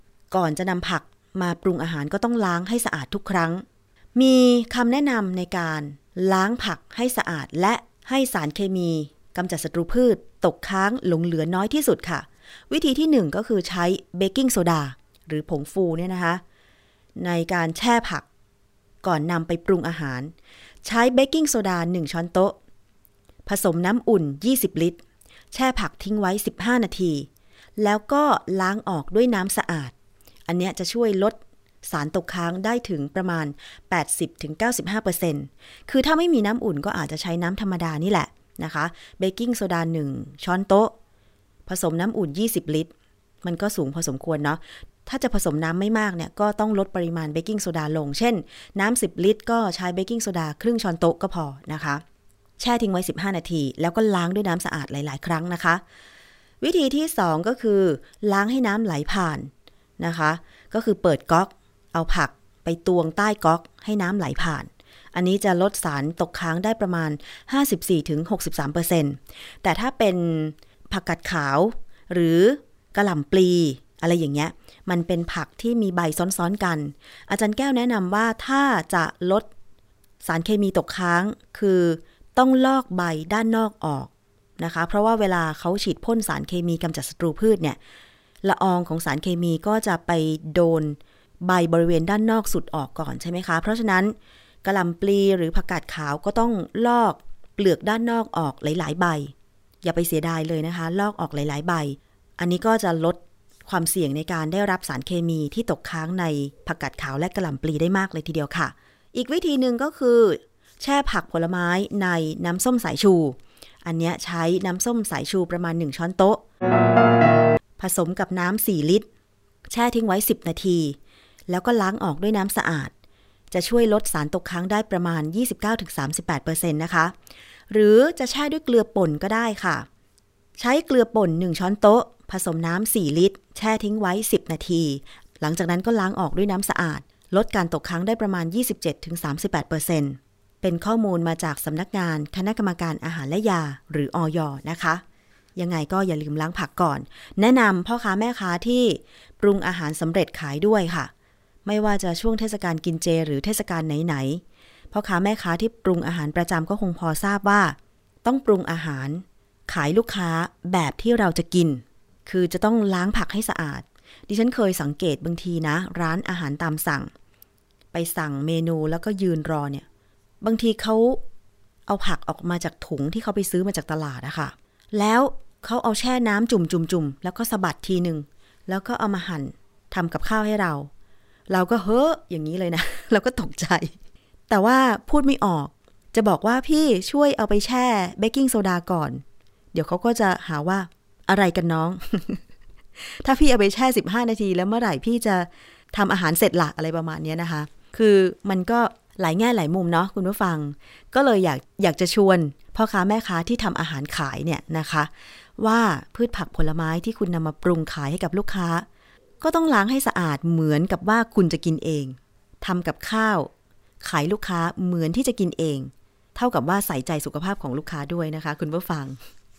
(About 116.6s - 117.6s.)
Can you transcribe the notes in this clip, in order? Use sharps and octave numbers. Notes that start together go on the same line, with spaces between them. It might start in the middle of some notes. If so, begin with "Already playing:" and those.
Already playing: A#2 F#3 B3 C#5
A#2 E5
A#2 F5
D#3 E5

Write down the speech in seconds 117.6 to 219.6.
ผสมกับน้ำ4ลิตร แช่ทิ้งไว้ 10 นาที แล้วก็ล้างออกด้วยน้ำสะอาดจะช่วยลดสารตกค้างได้ประมาณ 29-38%นะคะ หรือจะแช่ด้วยเกลือป่นก็ได้ค่ะ ใช้เกลือป่น 1 ช้อนโต๊ะ ผสมน้ำ4 ลิตร แช่ทิ้งไว้ 10 นาที หลังจากนั้นก็ล้างออกด้วยน้ำสะอาดลดการตกค้างได้ประมาณ 27-38%เป็นข้อมูลมาจากสำนักงานคณะกรรมการอาหารและยา หรืออย นะคะยังไงก็อย่าลืมล้างผักก่อนแนะนำพ่อค้าแม่ค้าที่ปรุงอาหารสำเร็จขายด้วยค่ะไม่ว่าจะช่วงเทศกาลกินเจ หรือเทศกาลไหนๆพ่อค้าแม่ค้าที่ปรุงอาหารประจำก็คงพอทราบว่าต้องปรุงอาหารขายลูกค้าแบบที่เราจะกินคือจะต้องล้างผักให้สะอาดดิฉันเคยสังเกตบางทีนะ ร้านอาหารตามสั่งไปสั่งเมนูแล้วก็ยืนรอเนี่ยบางทีเขาเอาผักออกมาจากถุงที่เขาไปซื้อมาจากตลาดอะค่ะแล้วเขาเอาแช่น้ำจุ่มจุ่มจุ่มแล้วก็สะบัดทีหนึ่งแล้วก็เอามาหั่นทำกับข้าวให้เราเราก็เฮ้ออย่างนี้เลยนะ เราก็ตกใจแต่ว่าพูดไม่ออกจะบอกว่าพี่ช่วยเอาไปแช่เบกกิ้งโซดาก่อนเดี๋ยวเขาก็จะหาว่าอะไรกันน้อง ถ้าพี่เอาไปแช่15นาที แล้วเมื่อไหร่พี่จะ ทำอาหารเสร็จหละอะไรประมาณนี้นะคะคือมันก็หลายแง่หลายมุมเนาะคุณผู้ฟังก็เลยอยากอยากจะชวนพ่อค้าแม่ค้าที่ทำอาหารขายเนี่ยนะคะว่าพืชผักผลไม้ที่คุณนำมาปรุงขายให้กับลูกค้าก็ต้องล้างให้สะอาดเหมือนกับว่าคุณจะกินเองทำกับข้าวขายลูกค้าเหมือนที่จะกินเองเท่ากับว่าใส่ใจสุขภาพของลูกค้าด้วยนะคะ คุณผู้ฟัง